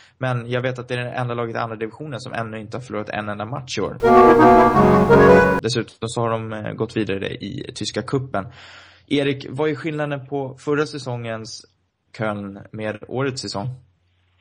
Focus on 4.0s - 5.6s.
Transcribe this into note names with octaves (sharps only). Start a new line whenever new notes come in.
B2 A#3 A#4
F#4
E4
B2 A#3 D#4
E4
F#2 C#3 G#3 F#4
F#4
F#2 C#3 G#3 A#4
C#5
B4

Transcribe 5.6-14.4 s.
Dessutom så har de eh, gått vidare i tyska kuppen. Erik, vad är skillnaden på förra säsongens Köln med årets säsong?